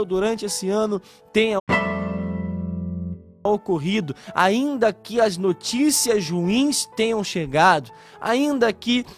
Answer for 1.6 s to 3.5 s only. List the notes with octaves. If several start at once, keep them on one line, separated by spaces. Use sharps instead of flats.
F2 G3 A3 C4 E5 C6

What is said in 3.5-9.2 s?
ocorrido, ainda que as notícias ruins tenham chegado, ainda que